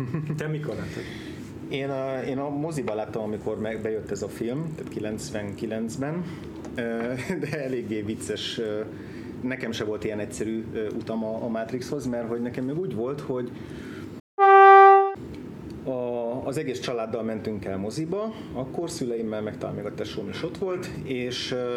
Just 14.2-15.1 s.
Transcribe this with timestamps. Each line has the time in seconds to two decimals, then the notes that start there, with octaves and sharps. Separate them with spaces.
14.40 G4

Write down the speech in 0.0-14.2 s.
Te mikor láttad? Én a, én a moziba láttam, amikor meg bejött ez a film, tehát 99-ben, ö, de eléggé vicces. Nekem se volt ilyen egyszerű utam a, a Matrixhoz, mert hogy nekem még úgy volt, hogy